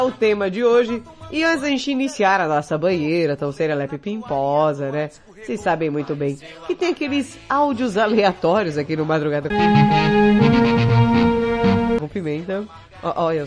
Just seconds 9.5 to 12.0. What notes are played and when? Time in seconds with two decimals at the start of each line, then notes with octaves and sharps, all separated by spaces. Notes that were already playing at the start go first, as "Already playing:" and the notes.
Already playing: G#3 G#4
9.59 F3
9.75 D3
9.91 D#3 G#3 G#4
10.41 D3 A#3 A#4
10.53 C3
10.65 A#2
10.78 A#2
10.90 A#2 A#3 A#4
11.14 F2
11.39 A#3 A#4
11.64 G2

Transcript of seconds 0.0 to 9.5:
o tema de hoje. E antes da gente iniciar a nossa banheira, tão serelepe pimposa, né? Vocês sabem muito bem que tem aqueles áudios aleatórios aqui no Madrugada